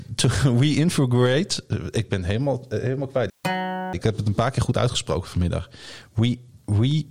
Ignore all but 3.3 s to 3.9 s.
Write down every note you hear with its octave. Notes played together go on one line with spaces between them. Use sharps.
F#3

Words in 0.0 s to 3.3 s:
to reintegrate. Ik ben helemaal, helemaal kwijt.